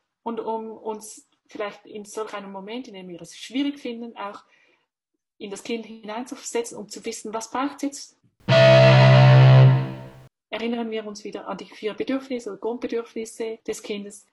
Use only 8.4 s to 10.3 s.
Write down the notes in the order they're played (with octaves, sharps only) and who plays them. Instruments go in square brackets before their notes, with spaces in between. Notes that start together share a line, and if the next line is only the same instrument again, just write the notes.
[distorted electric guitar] C2 E5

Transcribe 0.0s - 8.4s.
Und um uns vielleicht in solch einem Moment, in dem wir es schwierig finden, auch in das Kind hineinzusetzen, um zu wissen, was braucht es jetzt?